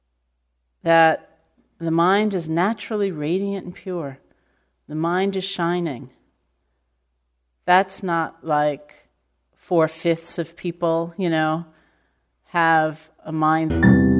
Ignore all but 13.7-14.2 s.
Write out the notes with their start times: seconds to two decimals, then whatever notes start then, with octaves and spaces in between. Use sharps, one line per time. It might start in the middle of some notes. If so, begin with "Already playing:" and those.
Already playing: E2
13.83 C3 G3 B3 A6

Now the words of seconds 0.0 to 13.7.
that the mind is naturally radiant and pure, the mind is shining. That's not like four fifths of people, you know, have a mind